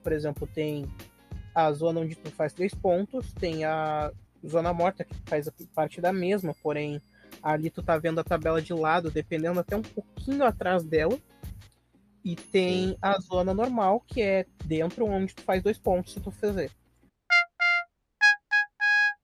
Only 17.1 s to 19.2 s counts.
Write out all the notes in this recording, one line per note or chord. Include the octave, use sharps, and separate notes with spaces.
F5
F5
G#5
G#5
G#5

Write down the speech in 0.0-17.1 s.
Por exemplo, tem a zona onde tu faz três pontos, tem a zona morta que faz parte da mesma, porém ali tu tá vendo a tabela de lado, dependendo até um pouquinho atrás dela. E tem a zona normal, que é dentro onde tu faz dois pontos se tu fazer.